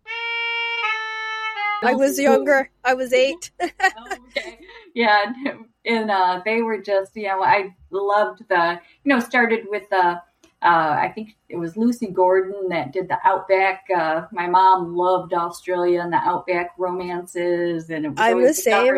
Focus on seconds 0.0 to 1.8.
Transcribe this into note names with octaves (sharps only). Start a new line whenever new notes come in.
A#4
A#4
A4
G#4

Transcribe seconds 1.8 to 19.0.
I was younger. I was eight. Oh, okay. Yeah, and, and uh, they were just, you know, I loved the, you know, started with the, uh, I think it was Lucy Gordon that did the Outback. Uh, my mom loved Australia and the Outback romances, and it was I'm the same.